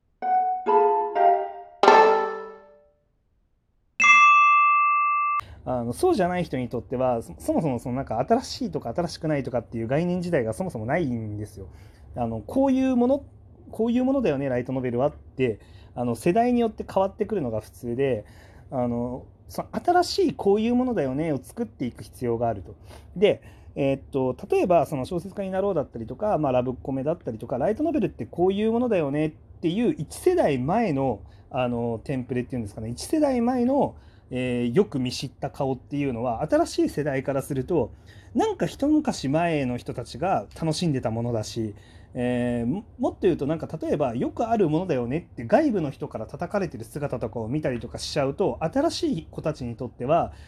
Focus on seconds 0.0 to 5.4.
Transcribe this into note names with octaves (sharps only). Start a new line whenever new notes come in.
F#5
F4 G#4 A5 B5
G4 D#5 F5 A#5
G3 A4
D6 C7 E7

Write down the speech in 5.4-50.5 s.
あのそうじゃない人にとってはそもそもそのなんか新しいとか新しくないとかっていう概念自体がそもそもないんですよ。あのこういうものこういうものだよねライトノベルはってあの世代によって変わってくるのが普通であのその新しいこういうものだよねを作っていく必要があると。で、えー、っと例えばその小説家になろうだったりとか、まあ、ラブコメだったりとかライトノベルってこういうものだよねっ ていう1世代前のあのテンプレっていうんですかね1世代前の えー、よく見知った顔っていうのは新しい世代からするとなんか一昔前の人たちが楽しんでたものだし、えー、もっと言うとなんか例えばよくあるものだよねって外部の人から叩かれてる姿とかを見たりとかしちゃうと新しい子たちにとっては